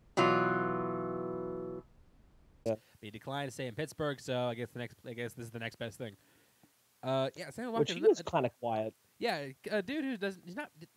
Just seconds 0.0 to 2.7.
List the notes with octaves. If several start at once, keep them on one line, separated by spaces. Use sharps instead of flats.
B2 E3 F#3 F4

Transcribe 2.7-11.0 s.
Yeah. But he declined to stay in Pittsburgh, so I guess the next, I guess this is the next best thing. Uh, yeah, Sammy Watkins. Which he was kind of quiet. yeah, a dude who doesn't, he's not,